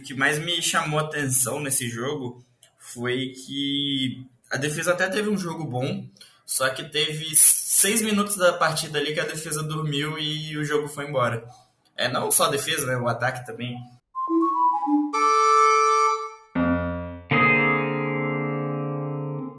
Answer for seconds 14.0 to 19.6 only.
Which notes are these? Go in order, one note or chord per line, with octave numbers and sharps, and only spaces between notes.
C6
E4
C#6
B5
G#5
D4
A4 D6
F2
D3 A#3 C4 G#4 D#6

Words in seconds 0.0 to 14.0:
o que mais me chamou a atenção nesse jogo foi que a defesa até teve um jogo bom, só que teve seis minutos da partida ali que a defesa dormiu e o jogo foi embora. É não só a defesa, né? O ataque também.